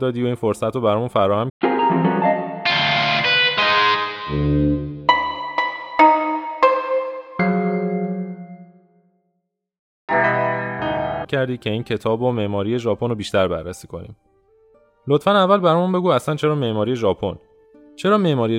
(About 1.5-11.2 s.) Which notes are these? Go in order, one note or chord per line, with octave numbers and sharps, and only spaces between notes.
C4 F4 G4 G#4 A#4 C5
G#4 A#5
E3 F3 B3 C4
F3 G3 C#4 F#4 A4 B4
D#5 F5 A5
D2 F4
B4
G#3 D#4
D2
B5
B5
D#4
C5
F3 F#3 G#4 F5 C7
B2 E3 G3 A#5
D#5 E5 B5
D1 D#4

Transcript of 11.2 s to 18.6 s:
کردی که این کتاب و معماری ژاپن رو بیشتر بررسی کنیم. لطفا اول برامون بگو اصلا چرا معماری ژاپن؟ چرا معماری